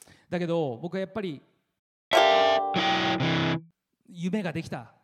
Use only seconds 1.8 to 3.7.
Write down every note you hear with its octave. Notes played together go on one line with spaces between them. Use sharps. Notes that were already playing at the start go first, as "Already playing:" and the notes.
D3 A#3 G4 A#4 E5
F#3 E4 G5
C3 E3